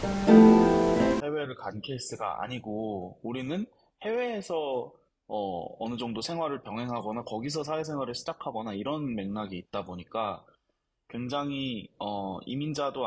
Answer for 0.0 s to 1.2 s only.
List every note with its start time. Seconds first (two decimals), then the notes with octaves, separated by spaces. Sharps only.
0.03 G3
0.27 F3 A3 B3 E4 G4
0.96 C4 E4